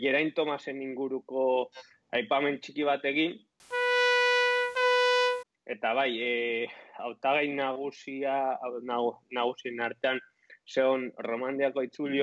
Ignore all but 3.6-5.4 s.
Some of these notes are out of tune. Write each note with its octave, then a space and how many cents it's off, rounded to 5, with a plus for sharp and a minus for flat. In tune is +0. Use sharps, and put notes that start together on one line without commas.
B4 -5
B4 +10